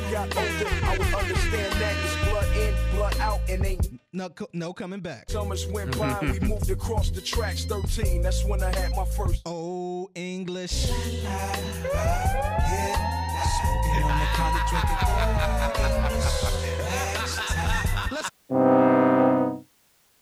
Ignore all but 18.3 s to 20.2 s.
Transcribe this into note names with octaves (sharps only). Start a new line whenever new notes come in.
G2 C3 B3 C4 D#4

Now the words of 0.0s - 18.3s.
got older, I would understand that it's blood in, blood out, and ain't No, no coming back. Summers went by, we moved across the tracks. 13, that's when I had my first. Oh, English. Let's